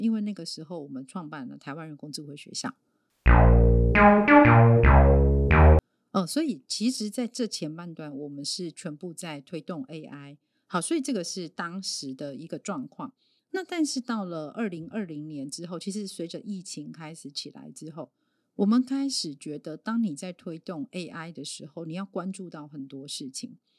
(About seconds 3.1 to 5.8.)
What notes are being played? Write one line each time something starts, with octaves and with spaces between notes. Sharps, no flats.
A#1
G#3
D4
A#2
C#2
D#2